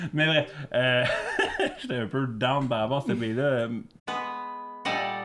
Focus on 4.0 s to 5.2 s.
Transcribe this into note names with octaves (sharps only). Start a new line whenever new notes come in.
G#3 B3 B4
A#2 G3 A4 D5 D#5 F#5